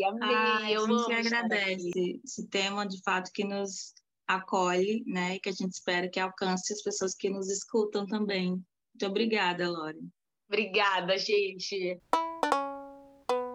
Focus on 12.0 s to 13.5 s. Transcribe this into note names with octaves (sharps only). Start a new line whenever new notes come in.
E4
D4
C#4
B3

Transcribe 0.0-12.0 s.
Amei. Ah, eu a gente agradece esse tema, de fato, que nos acolhe, né? E que a gente espera que alcance as pessoas que nos escutam também. Muito obrigada, Lore. Obrigada, gente.